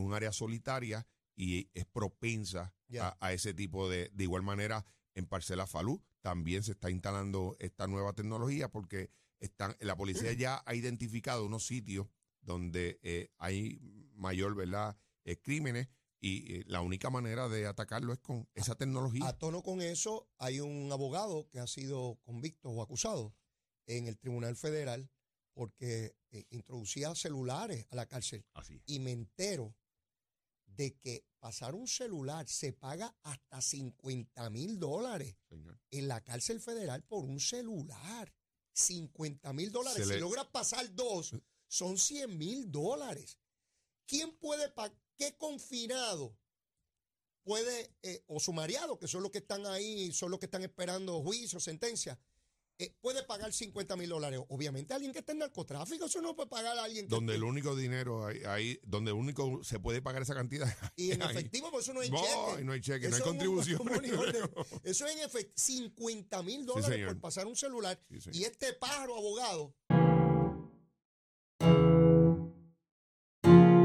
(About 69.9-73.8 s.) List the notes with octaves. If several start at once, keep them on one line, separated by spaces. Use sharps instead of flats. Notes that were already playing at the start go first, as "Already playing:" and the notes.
Already playing: D2 C#3 E3 G3 A#3
E2 C#3 E3
C#3 F3 A#3 C#4 F4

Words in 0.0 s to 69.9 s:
un área solitaria y es propensa a ese tipo de, de igual manera en Parcela Falú también se está instalando esta nueva tecnología porque están, la policía ya ha identificado unos sitios donde eh, hay mayor, ¿verdad?, eh, crímenes y eh, la única manera de atacarlo es con esa tecnología. A tono con eso, hay un abogado que ha sido convicto o acusado en el Tribunal Federal porque eh, introducía celulares a la cárcel. Así es. Y me entero de que pasar un celular se paga hasta 50 mil dólares señor. en la cárcel federal por un celular. 50 mil dólares. Se Si le- logras pasar dos, son 100 mil dólares. ¿Quién puede pagar? ¿Qué confinado puede, eh, o sumariado, que son los que están ahí, son los que están esperando juicio, sentencia? eh, puede pagar 50 mil dólares. Obviamente alguien que está en narcotráfico, eso no puede pagar a alguien que Donde esté- el único dinero ahí, ahí- donde el único se puede pagar esa cantidad. Y en ahí. efectivo, pues eso no hay No, cheque. no hay cheque, no hay Eso es un- contribución. Eso es en efectivo. 50 mil dólares señor. por pasar un celular. Sí, y este pájaro abogado,